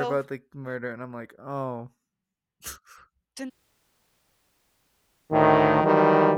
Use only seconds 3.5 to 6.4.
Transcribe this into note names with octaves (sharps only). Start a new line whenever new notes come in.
D2 A2 D#3
D#3 E3 F#3 G3